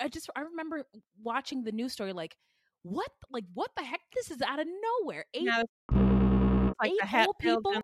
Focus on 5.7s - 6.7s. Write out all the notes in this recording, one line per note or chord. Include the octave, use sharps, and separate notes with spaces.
B1 G3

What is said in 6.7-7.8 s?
like eight the hat people and